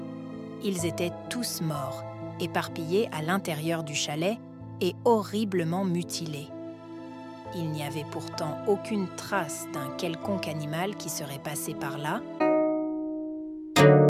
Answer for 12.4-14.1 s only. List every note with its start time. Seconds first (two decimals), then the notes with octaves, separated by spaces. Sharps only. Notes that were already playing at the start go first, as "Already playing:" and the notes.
Already playing: D#4 F#4
13.76 D3 F#3 A#3 D#4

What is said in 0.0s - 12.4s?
Ils étaient tous morts, éparpillés à l'intérieur du chalet et horriblement mutilés. Il n'y avait pourtant aucune trace d'un quelconque animal qui serait passé par là,